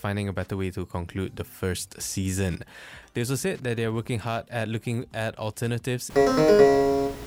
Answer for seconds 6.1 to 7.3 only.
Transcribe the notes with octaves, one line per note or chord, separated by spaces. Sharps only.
C#3
C4
D#3
G#3
C#3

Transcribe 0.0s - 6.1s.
finding a better way to conclude the first season. They also said that they are working hard at looking at alternatives,